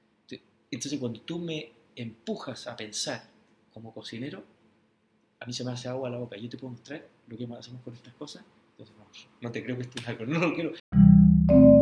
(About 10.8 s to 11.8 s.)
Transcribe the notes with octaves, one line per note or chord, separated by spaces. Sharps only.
D2 C3 E3 G3
B2 A3 C4 D5